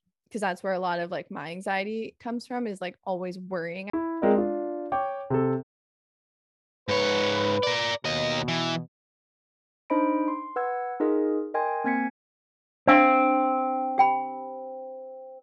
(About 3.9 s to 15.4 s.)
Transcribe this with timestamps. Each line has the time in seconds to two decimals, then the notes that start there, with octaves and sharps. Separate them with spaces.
3.93 E4
4.22 G#3 C4 F4 A#4 D5 D#5
4.35 D4 F4
4.92 C#5 G5 D6
5.30 C3 A4
6.89 G#2 B4 C#5
7.63 A#4 D5
8.05 D#2 B2 D#5
8.48 E3
9.90 D4 D#4 C5 D#5 B5 D7
10.28 C6
10.56 B4 F#5 E6 G#6
11.00 D#4 F4 G#4 A#4 D#5
11.54 A#4 D#5 G5 G#5 C6 G#6
11.84 A#3 C4 G#5 G#6 B6 C#7
12.87 C4 D4 F5
13.98 G4 G5 B5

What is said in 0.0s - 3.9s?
because that's where a lot of like my anxiety comes from is like always worrying.